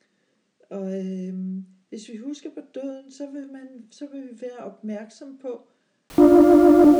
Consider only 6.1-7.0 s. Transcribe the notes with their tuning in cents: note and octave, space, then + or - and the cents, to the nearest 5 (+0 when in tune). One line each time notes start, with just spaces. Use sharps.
D4 +0 F4 +0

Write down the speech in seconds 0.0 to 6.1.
Og øh, hvis vi husker på døden, så vil, man, så vil vi være opmærksom på,